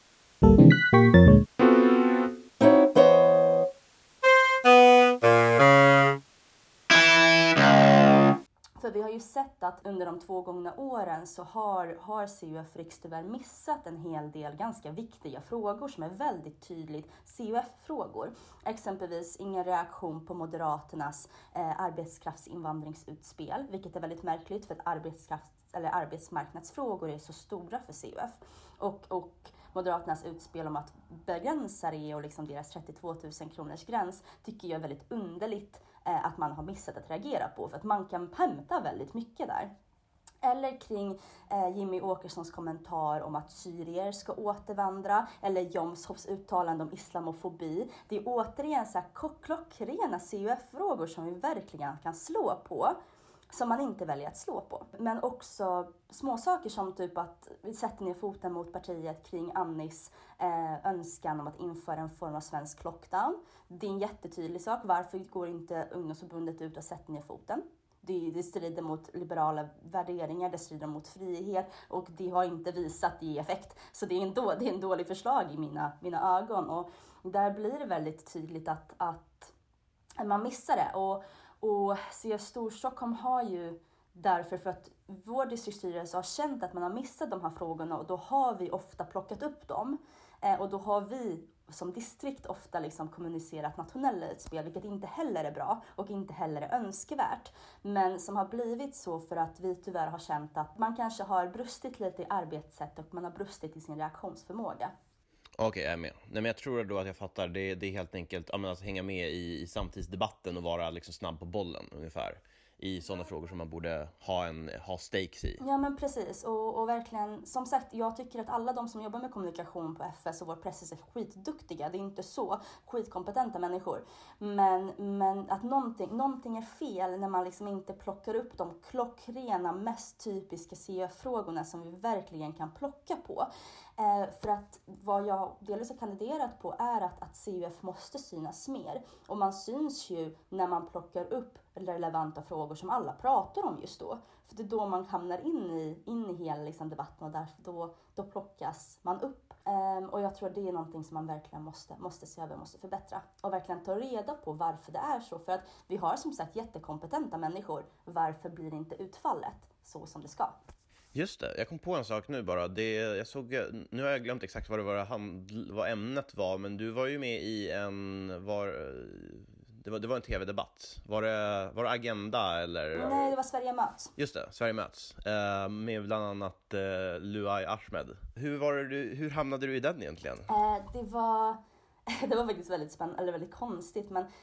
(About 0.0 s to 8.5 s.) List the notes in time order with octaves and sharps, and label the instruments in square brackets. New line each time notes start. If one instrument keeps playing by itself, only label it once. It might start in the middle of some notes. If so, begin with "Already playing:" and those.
[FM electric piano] A1 D2 G3 A#3 A4
C3 D#3 E3 G#3 C4 D4
F#6 B6
A#2 A#3 G4 G5 C#6 B6
F2 F3 A#4 C#5 A6
D2 A#2 D3 G#3 C#5
[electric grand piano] B3 C4 F4 F#4 A4
[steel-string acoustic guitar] C4 D#4 E4 F#4 C#5
E3 B3 C5 C#5 D#5
[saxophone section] C5
B3
A#2
C#3
[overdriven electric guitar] E4 B4
C#2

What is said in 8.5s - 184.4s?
För vi har ju sett att under de två gångna åren så har, har CUF Riks tyvärr missat en hel del ganska viktiga frågor som är väldigt tydligt CUF-frågor. Exempelvis ingen reaktion på Moderaternas eh, arbetskraftsinvandringsutspel, vilket är väldigt märkligt för att arbetskraft, eller arbetsmarknadsfrågor är så stora för CUF. Och, och Moderaternas utspel om att begränsa det och liksom deras 32 000 kronors gräns tycker jag är väldigt underligt Eh, att man har missat att reagera på för att man kan hämta väldigt mycket där. Eller kring eh, Jimmy Åkessons kommentar om att syrier ska återvandra, eller Jomshofs uttalande om islamofobi. Det är återigen så här klockrena CUF-frågor som vi verkligen kan slå på som man inte väljer att slå på. Men också småsaker som typ att vi sätter ner foten mot partiet kring Annis eh, önskan om att införa en form av svensk lockdown. Det är en jättetydlig sak. Varför går inte ungdomsförbundet ut och sätter ner foten? Det, det strider mot liberala värderingar, det strider mot frihet och det har inte visat ge effekt. Så det är en, då, det är en dålig förslag i mina, mina ögon och där blir det väldigt tydligt att, att man missar det. Och, och CF Storstockholm har ju Därför för att vår distriktsstyrelse har känt att man har missat de här frågorna och då har vi ofta plockat upp dem. Eh, och då har vi som distrikt ofta liksom kommunicerat nationella utspel, vilket inte heller är bra och inte heller är önskvärt. Men som har blivit så för att vi tyvärr har känt att man kanske har brustit lite i arbetssätt och man har brustit i sin reaktionsförmåga. Okej, okay, jag är med. Nej, men jag tror då att jag fattar. Det, det är helt enkelt att alltså, hänga med i, i samtidsdebatten och vara liksom snabb på bollen ungefär i sådana frågor som man borde ha, en, ha stakes i. Ja men precis och, och verkligen som sagt jag tycker att alla de som jobbar med kommunikation på FS och vår press är skitduktiga. Det är inte så skitkompetenta människor. Men, men att någonting, någonting är fel när man liksom inte plockar upp de klockrena mest typiska CF-frågorna som vi verkligen kan plocka på. Eh, för att vad jag delvis har kandiderat på är att, att CUF måste synas mer. Och man syns ju när man plockar upp relevanta frågor som alla pratar om just då. För det är då man hamnar in i, in i hela liksom, debatten och därför då, då plockas man upp. Um, och jag tror det är någonting som man verkligen måste, måste se över, måste förbättra. Och verkligen ta reda på varför det är så. För att vi har som sagt jättekompetenta människor. Varför blir inte utfallet så som det ska? Just det, jag kom på en sak nu bara. Det, jag såg, nu har jag glömt exakt vad, det var, vad ämnet var, men du var ju med i en, var, det var, det var en tv-debatt. Var det, var det Agenda eller? Nej, det var Sverige möts. Just det, Sverige möts. Eh, med bland annat eh, Luai Ahmed. Hur, var det, hur hamnade du i den egentligen? Eh, det var det var faktiskt väldigt spännande, eller väldigt konstigt, men